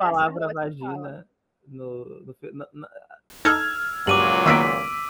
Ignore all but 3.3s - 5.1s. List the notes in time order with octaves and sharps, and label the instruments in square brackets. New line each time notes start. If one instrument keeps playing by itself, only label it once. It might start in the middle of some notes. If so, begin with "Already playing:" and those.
[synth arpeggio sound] D#4 A4 G6 [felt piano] E6 F6 G#6
[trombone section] C#2 A#2 F#3 [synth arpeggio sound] G2 [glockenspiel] D6 D#7 F#7
[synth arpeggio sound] D#3 A#3 B3 [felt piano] E6 B6 D7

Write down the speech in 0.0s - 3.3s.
palavra né? vagina no, no, no,